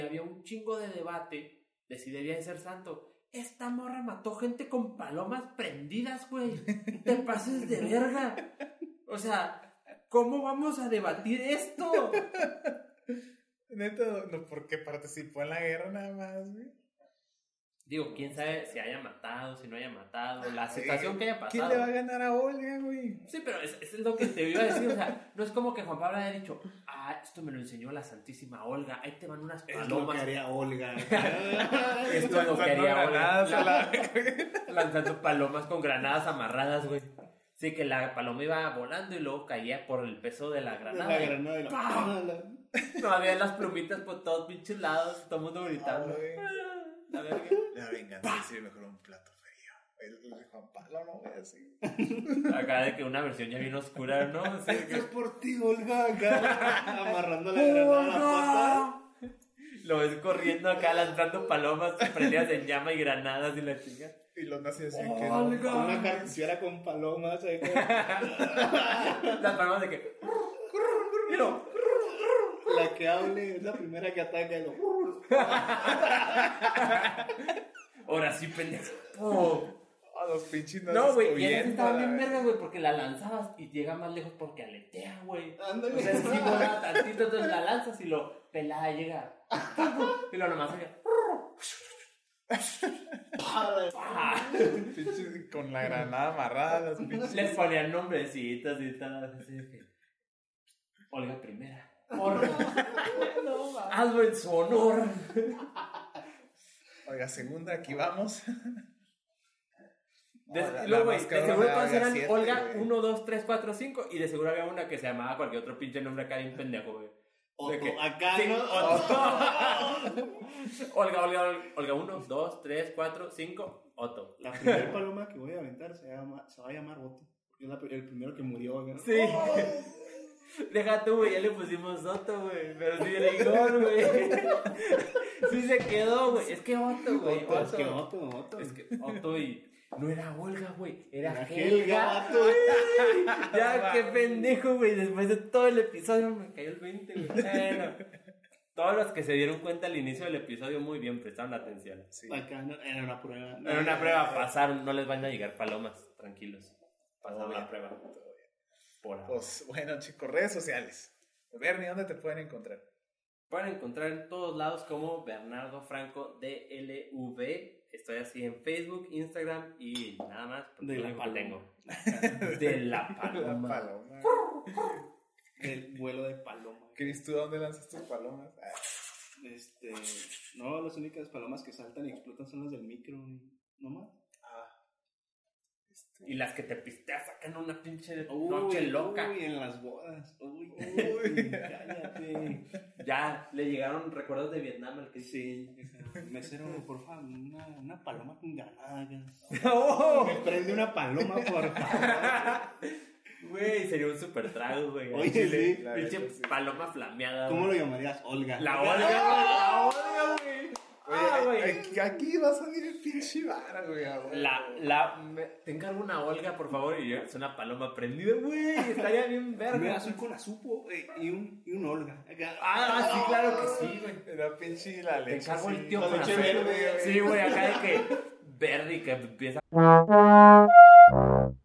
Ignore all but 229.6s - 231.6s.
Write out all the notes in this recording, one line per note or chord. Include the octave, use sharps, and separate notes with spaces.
E3
G#3
F5
C2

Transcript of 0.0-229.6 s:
había un chingo de debate de si debía de ser santo. Esta morra mató gente con palomas prendidas, güey. Te pases de verga. O sea, ¿cómo vamos a debatir esto? Neta, no, porque participó en la guerra nada más, güey. Digo, quién sabe si haya matado, si no haya matado, la situación que haya pasado. ¿Quién le va a ganar a Olga, güey? Sí, pero es, es lo que te iba a decir. O sea, no es como que Juan Pablo haya dicho, ah, esto me lo enseñó la Santísima Olga, ahí te van unas Es lo que palomas. haría Olga. Esto es lo que haría Olga. granadas a la- Lanzando palomas con granadas amarradas, güey. Sí, que la paloma iba volando y luego caía por el peso de la la granada. granada de la... No había las plumitas por todos pinches lados, todo el mundo gritando. Ay. "Ah, La verga. La venganza es mejor un plato frío. El, el Juan Pablo no ve así. Acá de que una versión ya bien oscura, ¿no? Así de Esto que- es por ti, Olga. acá, amarrando la granada a la pata. Lo ves corriendo acá lanzando palomas prendidas en llama y granadas y la chinga. Y los nazis así Oh, que. Olga. Una cartuchera con palomas. acá. Las palomas de que. Pero, La que hable es la primera que ataca. y lo- ahora sí, pendejo. Oh. A los pinches No, güey, y esas estaban bien verga. vergas, güey, porque la lanzabas y llega más lejos porque aletea, güey. Ándale. O sea, volaba tantito, entonces la lanzas y lo pelada llega. Y lo nomás oye. Pinches con la granada amarrada, las pinches. Les ponían nombrecitos y tal. Así de que. Olga Primera. Olga. Hazlo en su honor. Oiga, segunda, aquí vamos. De, Oh, luego, güey, de seguro todas eran siete, Olga güey. 1, 2, 3, 4, 5. Y de seguro había una que se llamaba cualquier otro pinche nombre acá bien pendejo, güey. Otto, De que- acá, Sí, ¿no? Otto. Olga, Olga, Olga 1, 2, 3, 4, 5. Otto. La primera paloma que voy a aventar se, llama, se va a llamar Otto. porque Es la- el primero que murió. ¿no? Sí. Deja tú, güey, ya le pusimos Otto, güey. Pero sí era Igor, güey. Sí se quedó, güey. Es que Otto, güey. Otto, es que Otto, Otto. Es que Otto y. No era Olga, güey. Era, Era Helga. Helga, Otto. Ya, qué pendejo, güey. Después de todo el episodio me cayó el 20, güey. Bueno. Todos los que se dieron cuenta al inicio del episodio muy bien, prestaron atención. Sí. Acá no- era una prueba. Era una prueba, pasaron, no les van a llegar palomas, tranquilos. Pasaron la prueba. todo bien. Por ahora. Pues bueno, chicos, redes sociales. Bernie, ¿dónde te pueden encontrar? Pueden encontrar en todos lados como Bernardo Franco DLV. Estoy así en Facebook, Instagram y nada más. De la paloma. tengo. De la La paloma. paloma. El vuelo de paloma. Cris, ¿tú dónde lanzas tus palomas? Ah, Este, no, las únicas palomas que saltan y explotan son las del micro. No más. ah. Este, Y las que te pisteas sacan una pinche Uy, noche loca. Uy, en las bodas. Uy, Uy. cállate. Ya le llegaron recuerdos de Vietnam al que Sí, mesero, por favor, una, una paloma con granada. ¡Oh! Me prende una paloma, por favor. Güey, sería un super trago, güey. Oye, sí. Pinche paloma flameada. ¿Cómo lo llamarías? Olga. La Olga. La Olga, güey. Oye, Ah, güey. aquí- aquí va a salir el pinche vara, güey. ah. La, la, me- te encargo una Olga, por favor, y es una paloma prendida, güey, estaría bien verga. soy con azupo eh, y, un, y un Olga. Acá. Ah, sí, claro que sí, güey. Era pinche la Te leche. encargo el tío la con verde, güey. Sí, güey, acá de que verde y que empieza